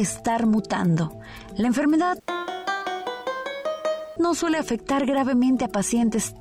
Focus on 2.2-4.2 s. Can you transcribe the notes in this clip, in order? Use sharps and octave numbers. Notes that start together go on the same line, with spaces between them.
F4
F#4
G4
F#4
B4
C5
C#5
D#5
D#5